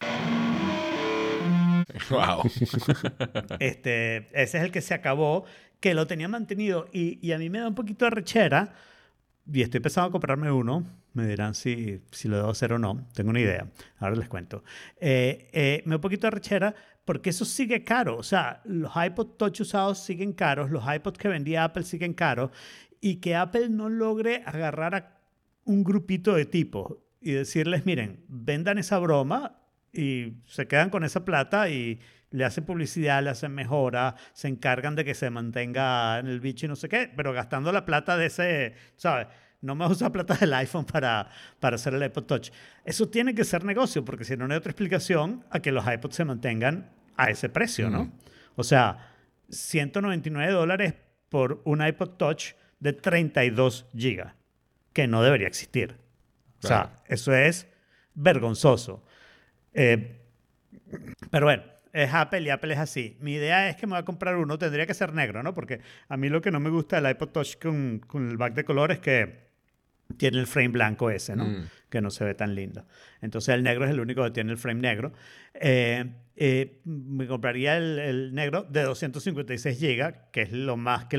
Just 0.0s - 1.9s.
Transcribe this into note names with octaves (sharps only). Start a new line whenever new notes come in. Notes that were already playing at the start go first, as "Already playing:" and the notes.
A#3 B4 D5 E5 F#5
E3 F#3 A#3
F#2 G3 D#4 E4
E4 D#5
D4 E4 F4 A4
F3